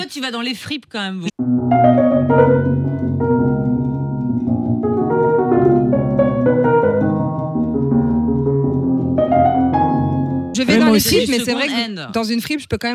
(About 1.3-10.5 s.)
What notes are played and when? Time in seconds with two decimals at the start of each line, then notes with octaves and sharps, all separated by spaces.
1.39 B2
1.58 B1
1.71 B2 F5
1.84 D#5
1.93 B2 C#5
2.11 F#1 D#5
2.29 F#1 A#4
2.38 B4
2.47 F#1
2.66 F#1
2.85 F#2
3.02 F#1
3.20 B2 A#4
3.38 C#2
3.57 B2
3.75 C#2
3.93 C#2
4.11 B2
4.29 A#1
4.47 A#1
4.65 A#1
4.83 A#1 G#4
4.97 D#3 F#4
5.10 A#4
5.20 D#3 A#4
5.37 B2 F#4
5.52 F4
5.56 C#2
5.66 F4
5.74 B2
5.92 C#2 C#5
6.11 B2
6.19 C#5
6.29 B2
6.46 D#3 B4
6.64 D#3 A#4
6.83 G#2 B4
7.01 D#3
7.19 D#3
7.38 D#3
7.55 D#2
7.74 C#3
7.91 D#2
8.09 D#2
8.28 C#3
8.46 C#3
8.64 F1
8.82 F2
9.00 F1
9.18 F1 D#5
9.31 F5
9.36 F1
9.45 F#5
9.54 F2
9.72 D#3 G#5
9.91 F#1
10.09 F2
10.27 F2